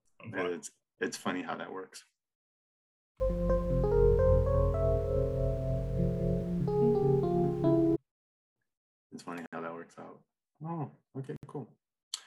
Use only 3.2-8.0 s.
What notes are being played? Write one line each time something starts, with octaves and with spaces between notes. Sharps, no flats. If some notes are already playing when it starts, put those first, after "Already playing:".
Already playing: G1 C5
F3
F3 C5
C3
G#4
G1 A#4
F2
C5
C3
C#5
C3
C3 E5
C3
C3
G1
C3
G1
F3
F3
F3
C#3
G#4
A#3
G4
C#3
F3 F4
C#3
C#3 E4